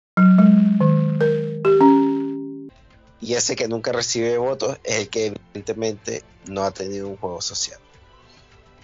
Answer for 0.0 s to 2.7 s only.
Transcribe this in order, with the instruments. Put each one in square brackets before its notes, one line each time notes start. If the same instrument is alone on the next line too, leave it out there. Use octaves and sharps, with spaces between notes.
[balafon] F#3
G#3
D#3
A#4
G4
C#4